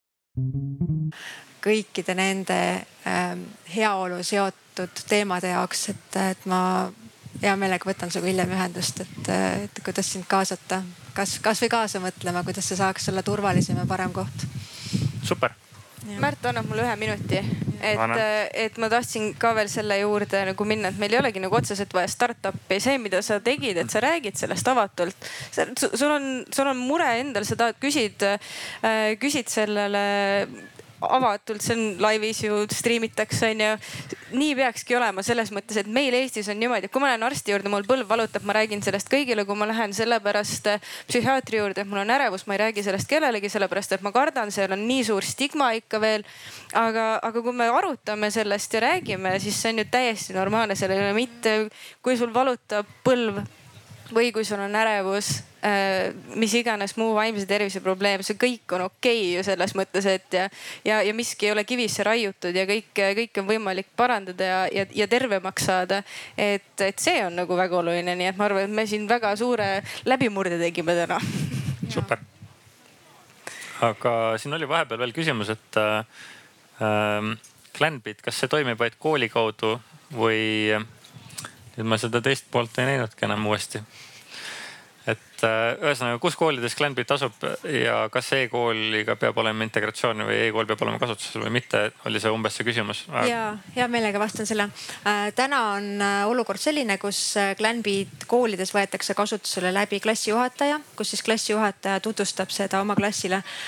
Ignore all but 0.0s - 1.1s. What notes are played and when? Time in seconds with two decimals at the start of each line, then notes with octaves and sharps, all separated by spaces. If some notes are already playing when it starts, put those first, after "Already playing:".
0.37 C3
0.54 C#3
0.81 F3
0.89 D#3